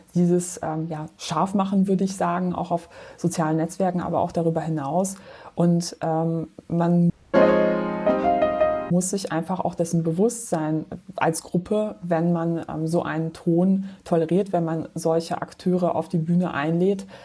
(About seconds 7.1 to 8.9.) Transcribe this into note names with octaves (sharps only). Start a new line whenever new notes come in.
F3 G#3 C4 D#4 C#5
D#5
C#5
G3 C4 D#4 D#5
F5
D#5
D#5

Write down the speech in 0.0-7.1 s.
dieses ähm, ja, Scharfmachen, würde ich sagen, auch auf sozialen Netzwerken, aber auch darüber hinaus. Und ähm, man